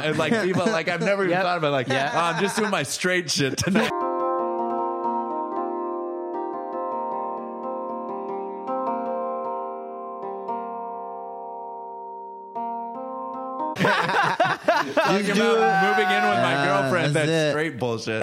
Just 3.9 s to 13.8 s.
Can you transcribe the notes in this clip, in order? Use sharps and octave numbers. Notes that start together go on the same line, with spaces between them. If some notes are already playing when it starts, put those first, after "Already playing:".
Already playing: D#4 F4 G4
C4
C4
A#3
A#3
C4
A#3
A#3
D#4
C4 F4 G4
D#4 G4
C4 F4
C4 F4
A#3
G3
A#3
C4
A#3
G3
G3
C4
A#3
C4
A#3
G3
A#3
A#3
C4
C4
D#4